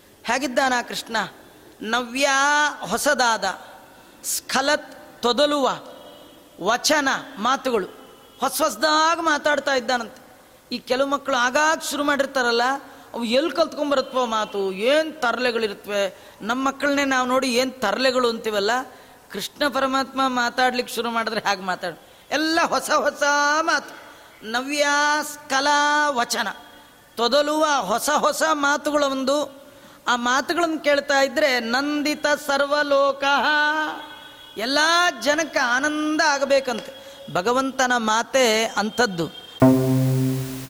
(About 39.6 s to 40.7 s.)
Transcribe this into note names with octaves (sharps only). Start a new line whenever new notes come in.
C3